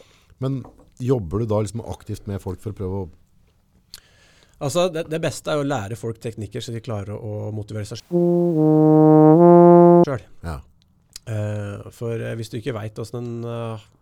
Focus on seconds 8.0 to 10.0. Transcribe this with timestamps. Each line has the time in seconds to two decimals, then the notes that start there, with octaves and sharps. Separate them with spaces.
8.12 F3
8.54 D#3
9.37 F3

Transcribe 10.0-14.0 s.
sjøl. Ja. Uh, for eh, hvis du ikke veit åssen en uh,